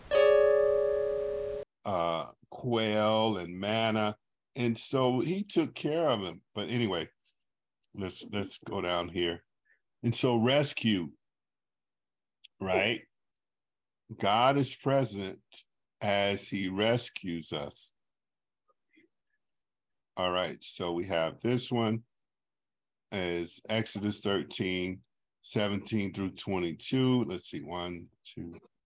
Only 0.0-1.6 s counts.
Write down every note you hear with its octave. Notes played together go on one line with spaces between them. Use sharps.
G#4 C#5 D5